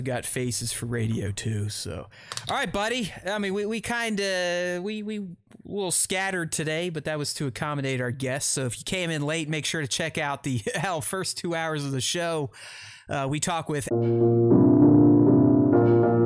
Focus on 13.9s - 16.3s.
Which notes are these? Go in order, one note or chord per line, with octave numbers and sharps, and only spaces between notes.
A#2
A#2
G2 C3
A#2 D3
G2 C3
A#2
A#2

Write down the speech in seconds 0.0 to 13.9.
got faces for radio too. So, all right, buddy. I mean, we, we kind of we we a little scattered today, but that was to accommodate our guests. So if you came in late, make sure to check out the hell first two hours of the show. Uh, we talk with